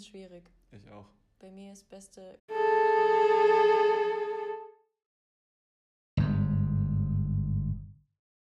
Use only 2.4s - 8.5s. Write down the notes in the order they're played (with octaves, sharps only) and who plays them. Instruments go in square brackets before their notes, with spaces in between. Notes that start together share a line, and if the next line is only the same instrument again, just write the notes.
[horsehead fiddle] G#4 A4
[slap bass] G1 G#2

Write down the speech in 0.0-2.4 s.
es schwierig. Ich auch. Bei mir ist beste